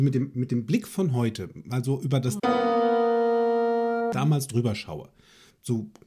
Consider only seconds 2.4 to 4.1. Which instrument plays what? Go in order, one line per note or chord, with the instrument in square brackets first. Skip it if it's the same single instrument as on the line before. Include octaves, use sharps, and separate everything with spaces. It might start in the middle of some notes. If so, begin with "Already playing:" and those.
[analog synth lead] A#3 [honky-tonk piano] B3 [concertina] A#4